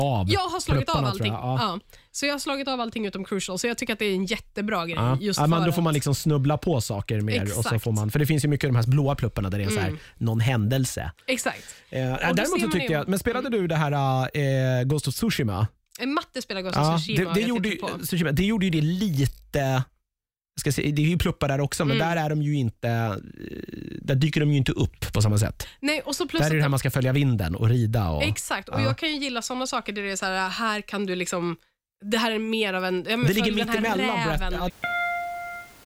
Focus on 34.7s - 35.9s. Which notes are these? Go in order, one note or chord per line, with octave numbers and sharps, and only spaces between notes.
F5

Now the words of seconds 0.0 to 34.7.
av Jag har slagit av allting. jag. Ja. Ja. Så jag har slagit av allting utom crucial, så jag tycker att det är en jättebra grej. Ja. Just ja, men då får man liksom snubbla på saker mer. Och så får man, för det finns ju mycket av de här blåa plupparna där det är så här, någon händelse. Exakt. Eh, däremot så tyckte jag, men spelade du det här eh, Ghost of Tsushima? En matte spelar Ghost of Tsushima. det, det, gjorde. Tsushima, det gjorde ju det lite... Ska säga, det är ju pluppar där också, men Mm. där är de ju inte... eh, Där dyker de ju inte upp på samma sätt. Nej, och så plus Där är det här man ska följa vinden och rida. Och, Exakt, och Ja. jag kan ju gilla sådana saker där det är så här, här kan du liksom, det här är mer av en, ja, det ligger, mitt emellan Breath, räven, ja, det